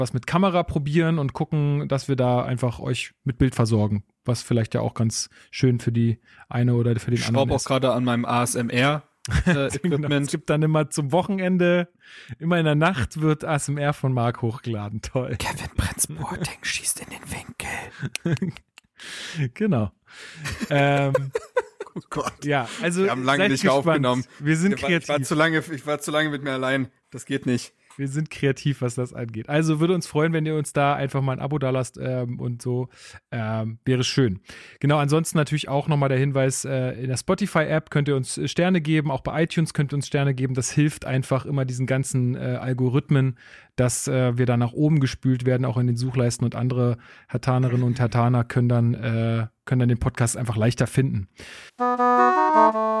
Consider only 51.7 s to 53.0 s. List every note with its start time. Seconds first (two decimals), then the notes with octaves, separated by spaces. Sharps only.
51.80 B3
51.98 B3
52.18 F#4
52.36 D#4
52.55 A3
52.73 A3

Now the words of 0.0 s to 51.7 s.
was mit Kamera probieren und gucken, dass wir da einfach euch mit Bild versorgen, was vielleicht ja auch ganz schön für die eine oder für den ich anderen. Ich auch gerade an meinem ASMR äh, genau. Es gibt dann immer zum Wochenende, immer in der Nacht wird ASMR von Marc hochgeladen. Toll. Kevin Prinz Boateng schießt in den Winkel. genau. ähm, oh Gott. Ja, also wir haben lange nicht gespannt. aufgenommen. Wir sind kreativ. Ich war zu lange, ich war zu lange mit mir allein. Das geht nicht. Wir sind kreativ, was das angeht. Also würde uns freuen, wenn ihr uns da einfach mal ein Abo da lasst ähm, und so. Ähm, wäre schön. Genau, ansonsten natürlich auch nochmal der Hinweis, äh, in der Spotify-App könnt ihr uns Sterne geben, auch bei iTunes könnt ihr uns Sterne geben. Das hilft einfach immer diesen ganzen äh, Algorithmen, dass äh, wir da nach oben gespült werden, auch in den Suchleisten und andere Hatanerinnen und Hataner können dann, äh, können dann den Podcast einfach leichter finden.